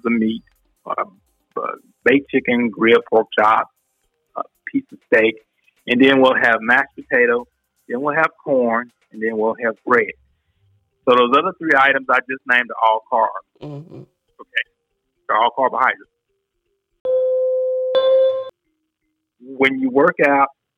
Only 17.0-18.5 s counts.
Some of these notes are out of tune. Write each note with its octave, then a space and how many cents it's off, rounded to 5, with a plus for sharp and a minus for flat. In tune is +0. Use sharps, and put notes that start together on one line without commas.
C5 -30
C5 +10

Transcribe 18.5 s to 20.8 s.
When you work out